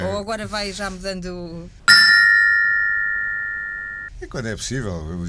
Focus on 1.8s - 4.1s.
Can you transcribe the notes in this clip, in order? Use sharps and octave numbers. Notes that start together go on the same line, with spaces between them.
F6 A6 A#6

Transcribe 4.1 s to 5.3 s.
É quando é possível.